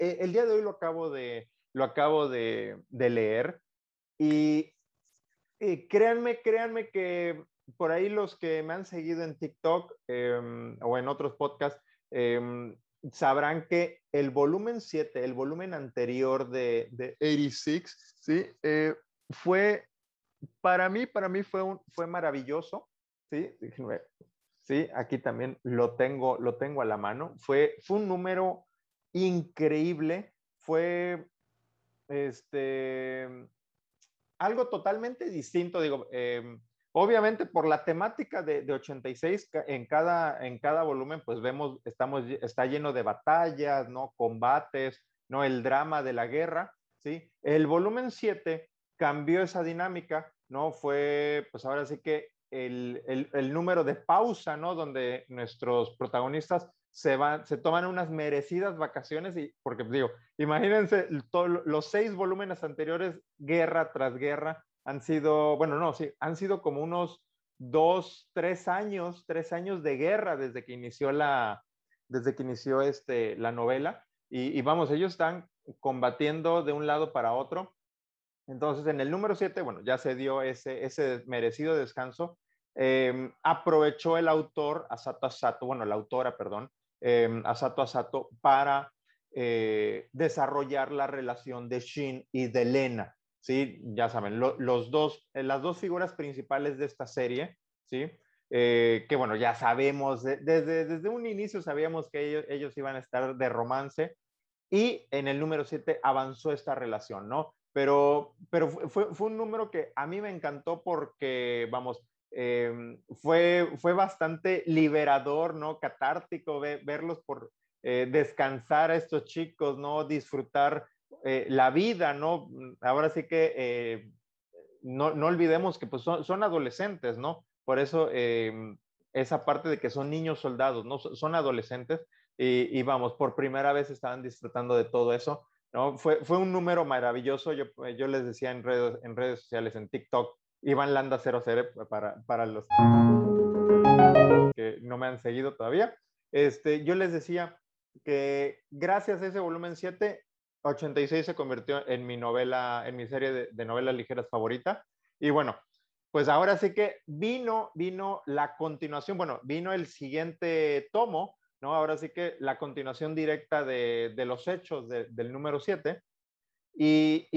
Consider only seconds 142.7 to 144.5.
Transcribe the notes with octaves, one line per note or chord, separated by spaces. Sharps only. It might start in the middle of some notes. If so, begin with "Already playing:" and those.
Already playing: G#5
A#2
A#2
G#3
G#3
G#3
G#3
G#3
C#3 G#5
F#3 F#5
C#3 D#5
C#3 A#4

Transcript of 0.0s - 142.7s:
eh, el día de hoy lo acabo de, lo acabo de, leer y, créanme, créanme que por ahí los que me han seguido en TikTok em, o en otros podcasts em, sabrán que el volumen 7, el volumen anterior de, de 86, ¿sí? Eh, fue, para mí, para mí fue, un, fue maravilloso, ¿sí? Sí, aquí también lo tengo, lo tengo a la mano. Fue, fue un número increíble, fue, este, algo totalmente distinto, digo, eh, Obviamente por la temática de, 86 en cada, en cada volumen, pues vemos, estamos, está lleno de batallas, ¿no? Combates, ¿no? El drama de la guerra, ¿sí? El volumen 7 cambió esa dinámica, ¿no? Fue, pues ahora sí que el, el, número de pausa, ¿no? Donde nuestros protagonistas se van, se toman unas merecidas vacaciones y, porque digo, imagínense los seis volúmenes anteriores, guerra tras guerra, han sido, bueno, no, sí, han sido como unos dos, tres años, tres años de guerra desde que inició la, desde que inició este, la novela. Y, vamos, ellos están combatiendo de un lado para otro. Entonces, en el número siete, bueno, ya se dio ese, merecido descanso. Em, aprovechó el autor, Asato Asato, bueno, la autora, perdón, eh, Asato Asato, para eh, desarrollar la relación de Shin y de Lena. ¿sí? Ya saben, los dos, eh, las dos figuras principales de esta serie, ¿sí? eh, que bueno, ya sabemos, desde, desde un inicio sabíamos que ellos, ellos iban a estar de romance y en el número 7 avanzó esta relación, ¿no? Pero, pero fue, fue un número que a mí me encantó porque, vamos, em, fue, fue bastante liberador, ¿no? Catártico verlos por eh, descansar a estos chicos, ¿no? Disfrutar eh, la vida, ¿no? Ahora sí que no, no, olvidemos que pues son, son adolescentes, ¿no? Por eso em, esa parte de que son niños soldados, ¿no? Son adolescentes y, vamos, por primera vez estaban disfrutando de todo eso, Fue, un número maravilloso, yo, yo les decía en redes, en redes sociales, en TikTok, Iván Landa 00 para, para los